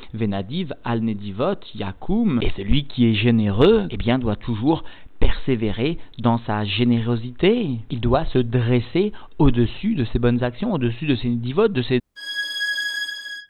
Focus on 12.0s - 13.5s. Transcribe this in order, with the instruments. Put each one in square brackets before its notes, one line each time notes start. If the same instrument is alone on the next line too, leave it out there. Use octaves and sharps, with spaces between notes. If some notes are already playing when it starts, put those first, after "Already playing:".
[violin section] G#6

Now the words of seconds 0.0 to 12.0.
Venadiv, Al-Nedivot, Yakum, et celui qui est généreux, eh bien, doit toujours persévérer dans sa générosité. Il doit se dresser au-dessus de ses bonnes actions, au-dessus de ses divotes, de ses